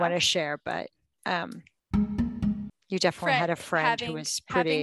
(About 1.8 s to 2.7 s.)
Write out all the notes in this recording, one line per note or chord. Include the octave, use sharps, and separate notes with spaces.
G#3
A#3
G#3